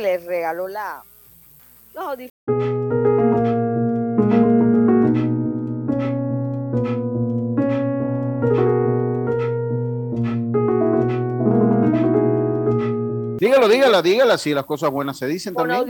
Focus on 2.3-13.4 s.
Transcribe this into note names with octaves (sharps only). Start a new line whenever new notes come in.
B2 G#4
B2 A#4
G#4
A#3
A#2 A#3
A#2
A#2 G#3
A#3
G#3
A#2 A#3
G#4
F#4
B2 D#4
B2
B2 C#4
B2
A#2 B3
A#2
B2 C#4
B2
B2 A#4
G#4
F#4
G#4
B2
B2 A#4
B2
A#2
A#2 G#4
F#4
E4
B2 F#4
B2 E4
G#3
A#3
G#3
A#3
B2 D#4
E4
F#4
G#4
B2
A#2 G#4
A#2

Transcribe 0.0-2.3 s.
les regaló la, audífonos.